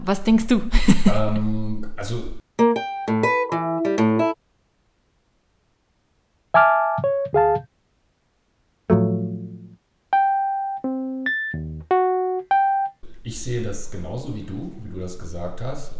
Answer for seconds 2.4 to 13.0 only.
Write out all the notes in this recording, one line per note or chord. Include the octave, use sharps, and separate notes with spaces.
A#3
G5
A2
B4
E3
G3
A2
E4
E5 G#5 A5 D6 F6
C#5
D2 G#4 F5 A5
A2 F3 F#3 A3
G5
C4
A6
D#2
F#4
G5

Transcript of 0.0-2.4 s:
Was denkst du? Ähm, also